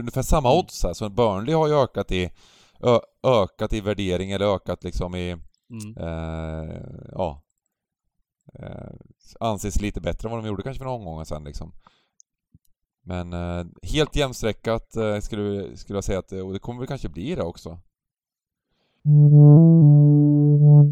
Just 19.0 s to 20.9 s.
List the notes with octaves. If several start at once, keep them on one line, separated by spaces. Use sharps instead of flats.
D3
D3
E3
D3
D3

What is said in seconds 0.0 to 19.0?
ungefär samma Mm. odds här, så Burnley har ju ökat i, ö, ökat i värdering eller ökat liksom i, Mm. eh, ja, eh, anses lite bättre än vad de gjorde kanske för några omgångar sen liksom. Men eh, helt jämnstreckat eh, skulle, skulle jag säga att, och det kommer väl kanske bli det också.